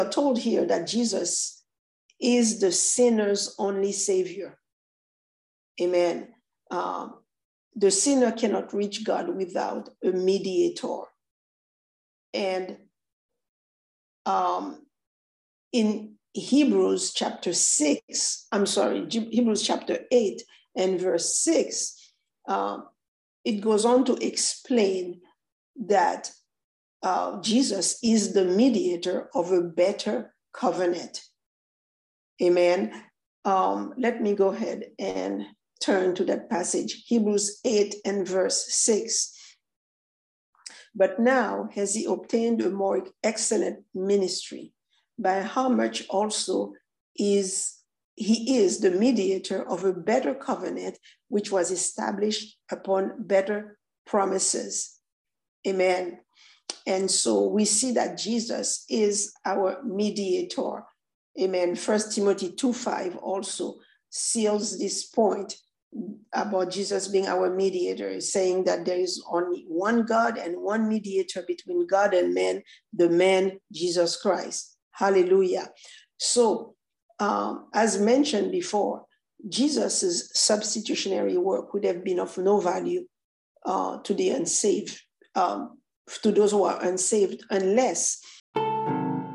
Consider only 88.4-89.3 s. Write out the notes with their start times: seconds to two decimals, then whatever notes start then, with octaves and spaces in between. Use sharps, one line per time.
88.56 C#2 A4
88.86 C3 D#3 F#3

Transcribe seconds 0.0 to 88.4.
are told here that Jesus is the sinner's only savior. Amen. Um, the sinner cannot reach God without a mediator. And um, in Hebrews chapter 6, I'm sorry, Hebrews chapter 8 and verse 6, uh, it goes on to explain that uh, Jesus is the mediator of a better covenant. Amen. Um, let me go ahead and turn to that passage, Hebrews 8 and verse 6. But now has he obtained a more excellent ministry, by how much also is he is the mediator of a better covenant, which was established upon better promises. Amen. And so we see that Jesus is our mediator. Amen. First Timothy 2 5 also seals this point about Jesus being our mediator saying that there is only one God and one mediator between God and man, the man Jesus Christ. Hallelujah. So, um, as mentioned before, Jesus' substitutionary work would have been of no value uh, to the unsaved, um, to those who are unsaved, unless